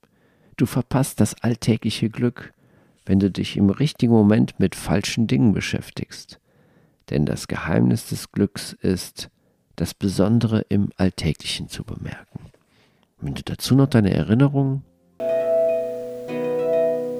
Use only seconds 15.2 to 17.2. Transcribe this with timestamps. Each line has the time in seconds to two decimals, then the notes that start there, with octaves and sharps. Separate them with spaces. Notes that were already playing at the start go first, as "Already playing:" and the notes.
Already playing: B2 A3 C#4
15.29 D#5
15.40 E5
15.69 D#5
16.28 D#3 F#3 B3 D#5
16.44 D#5
16.59 E5
16.73 D#5